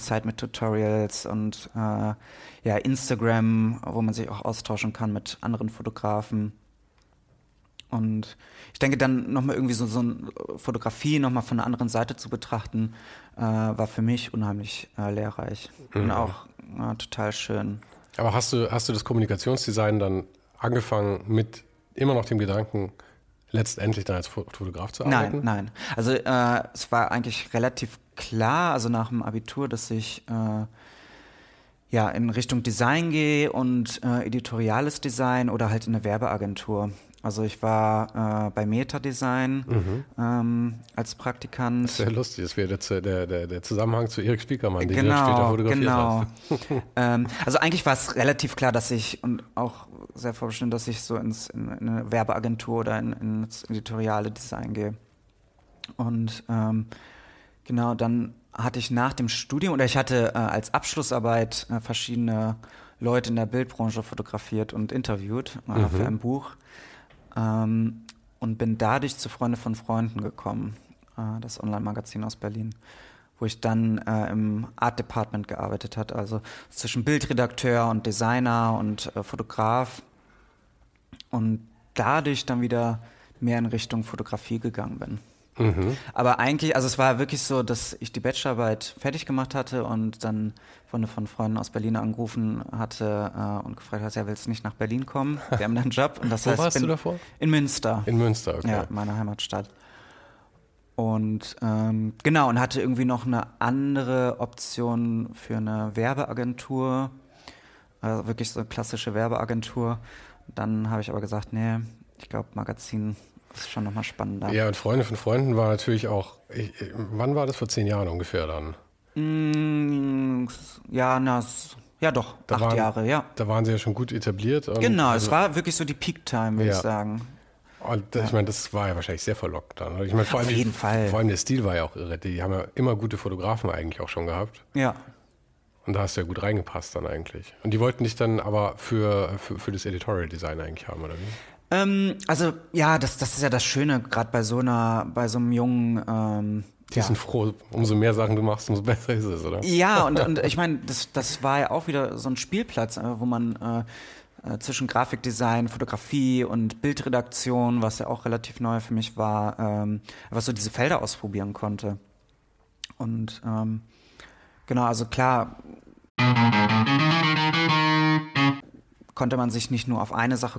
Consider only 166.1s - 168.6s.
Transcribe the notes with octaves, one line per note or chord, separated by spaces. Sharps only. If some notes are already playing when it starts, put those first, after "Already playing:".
B2
A#2
G#2
A2
C#3
D#3
E3
D#3
D#3
E3
D#3
C#3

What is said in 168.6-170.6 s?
konnte man sich nicht nur auf eine Sache